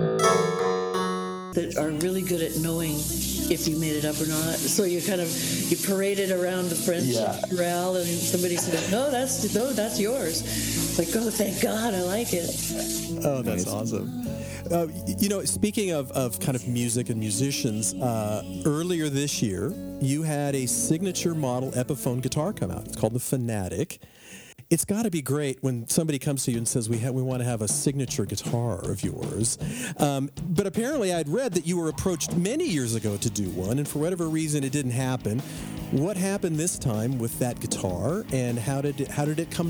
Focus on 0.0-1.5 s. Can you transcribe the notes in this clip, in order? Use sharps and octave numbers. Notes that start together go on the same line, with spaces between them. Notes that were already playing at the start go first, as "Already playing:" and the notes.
Already playing: A1
E5
F#2 A4 C#5
F#2
F#3